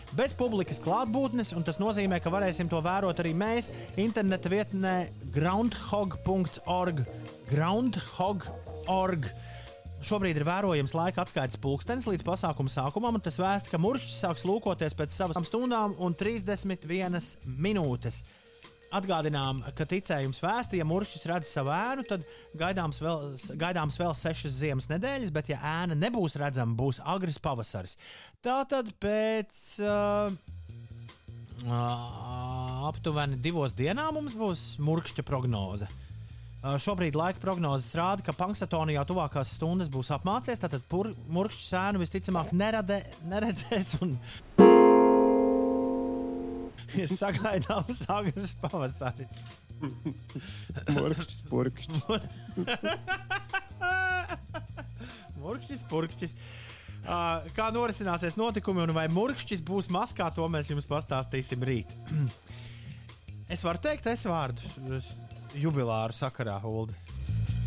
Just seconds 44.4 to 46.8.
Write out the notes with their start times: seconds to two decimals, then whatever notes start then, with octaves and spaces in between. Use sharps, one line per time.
44.58 A3 C4 F4 G#4 A#4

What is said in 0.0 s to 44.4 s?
bez publikas klātbūtnes, un tas nozīmē, ka varēsim to vērot arī mēs interneta vietnē groundhog.org. Groundhog.org. Šobrīd ir vērojams laika atskaites pulkstenis līdz pasākuma sākumam, un tas vēsta, ka mūžs sāks lūkoties pēc savām stundām un 31 minūtes. Atgādinām, ka ticējums vēsta, ja mūžs redz savu ēnu, tad gaidāms vēl, gaidāms vēl sešas ziemas nedēļas, bet, ja ēna nebūs redzama, būs agrs pavasaris. Tā tad pēc uh, uh, aptuveni divos dienām mums būs mūža prognoze. Uh, Šobrīd laika prognozes rāda, ka Punksatonijā tuvākās stundas būs apmācies. Tātad mūžs sēnu visticamāk nerade, neredzēs un